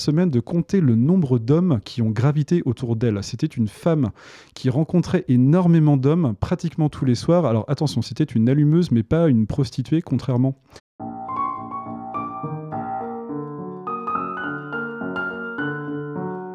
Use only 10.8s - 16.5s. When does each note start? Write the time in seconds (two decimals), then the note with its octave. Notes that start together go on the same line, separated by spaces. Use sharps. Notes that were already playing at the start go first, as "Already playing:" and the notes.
11.00 A#1
11.28 A#1 C6
11.36 C#6
11.44 C6
11.57 A#1
11.71 C#6
11.86 A#1
12.14 A#1 D6
12.43 D#3
12.72 A#1
13.01 A#3
13.29 D3
13.58 F#3
13.87 A#3 D#6
14.07 D#6
14.15 F#2 E6
14.37 F#6
14.44 D3 F6
14.73 A#3 F6
15.01 F#2
15.16 F6
15.30 A#3
15.58 D3 F#6
15.88 D3
16.16 F#3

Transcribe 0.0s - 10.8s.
semaines, de compter le nombre d'hommes qui ont gravité autour d'elle. C'était une femme qui rencontrait énormément d'hommes, pratiquement tous les soirs. Alors attention, c'était une allumeuse, mais pas une prostituée, contrairement